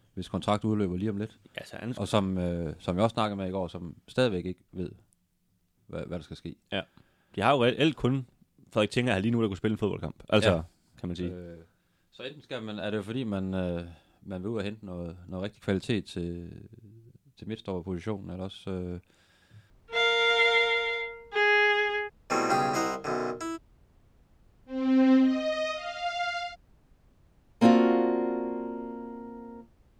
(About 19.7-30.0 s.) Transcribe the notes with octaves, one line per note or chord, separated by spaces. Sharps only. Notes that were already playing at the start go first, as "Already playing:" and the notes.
A#4 F5
G#4
B2 E3 F#3 G3 A3 C4
B1 G2 C#3 G4 G#4 G5
C2 E4 C5 D#5 F#5 A#5
B1 F#2 D3
E4
C4
D#5
F5
A#3 C4 D4 F4 F#4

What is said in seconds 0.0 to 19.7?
hvis kontrakt udløber lige om lidt. Altså, han, Og som, øh, som jeg også snakkede med i går, som stadigvæk ikke ved, hvad, hvad der skal ske. ja. De har jo reelt kun Frederik Tinger lige nu, der kunne spille en fodboldkamp. Altså, Ja. kan man sige. Øh, så enten skal man, er det jo fordi, man, øh, man vil ud og hente noget, noget rigtig kvalitet til, til midtstopperpositionen, eller også øh,